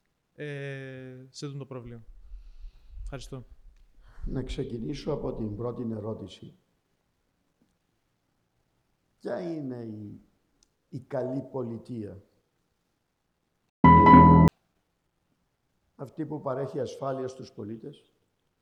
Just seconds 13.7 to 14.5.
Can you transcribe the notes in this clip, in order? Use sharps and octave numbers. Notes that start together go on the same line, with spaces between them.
E1 B5
E2
B5
E1